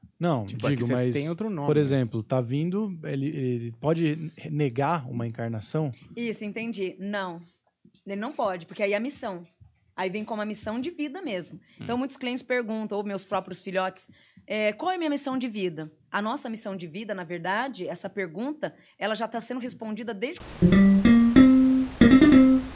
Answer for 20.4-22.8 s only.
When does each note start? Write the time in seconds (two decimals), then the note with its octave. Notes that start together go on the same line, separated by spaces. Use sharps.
20.62 F3
20.72 G3
21.05 A#3
21.36 C4
22.01 A#3
22.11 C4
22.21 D4
22.32 C4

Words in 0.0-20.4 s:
Não, Tipo, é digo, você mas, tem outro nome, por mas- exemplo, tá vindo, ele, ele pode negar uma encarnação? Isso, entendi. Não. Ele não pode, porque aí é a missão. Aí vem como a missão de vida mesmo. Então, muitos clientes perguntam, ou meus próprios filhotes, é, qual é a minha missão de vida? A nossa missão de vida, na verdade, essa pergunta, ela já está sendo respondida desde